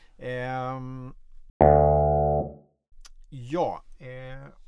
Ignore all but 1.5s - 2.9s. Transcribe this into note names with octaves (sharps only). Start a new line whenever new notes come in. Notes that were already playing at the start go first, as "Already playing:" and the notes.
D2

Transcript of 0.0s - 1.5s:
Ehm,